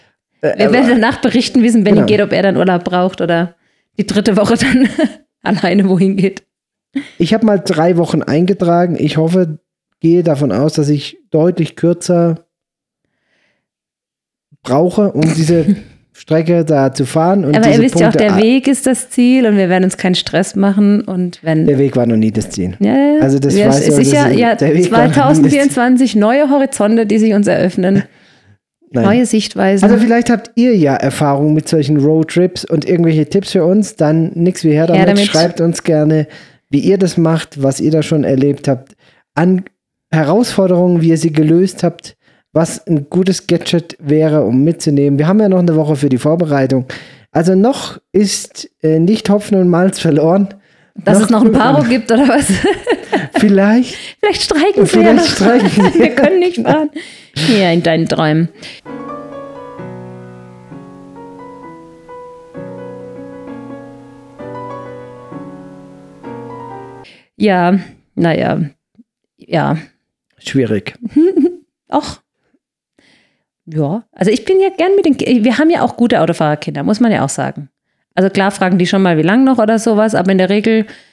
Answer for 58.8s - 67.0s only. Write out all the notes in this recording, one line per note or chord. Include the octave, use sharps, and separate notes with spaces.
D3 A#3 C#4 B4 B5
C#6
D5 D6
C#5 C#6
B4 B5
B2 F#3 B3
C#3 F#3 C#4
A#4 A#5
B4 B5
E3 B3 B4 B5
B4 B5
B2 F#3 B3 C#4 C#5
A#4
B4
B4
C#4 C#5
B4
B2 A#3 C#4 C#5
C#4 C#5
B2 G3 B3 D4 D5
B4 B5
C#5 C#6
B4 B5
D3 F#3 C#4
B2 A#3 C#4 A#4 A#5
B5
A#5
G4 G5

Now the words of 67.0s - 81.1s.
Ja, naja. Ja, Schwierig. auch. Ja, also ich bin ja gern mit den, wir haben ja auch gute Autofahrerkinder, muss man ja auch sagen. Also klar fragen die schon mal, wie lang noch oder sowas, aber in der Regel,